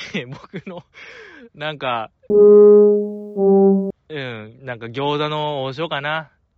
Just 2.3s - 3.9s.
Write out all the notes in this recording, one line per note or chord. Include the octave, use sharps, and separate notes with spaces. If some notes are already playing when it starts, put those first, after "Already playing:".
Already playing: G#3
G3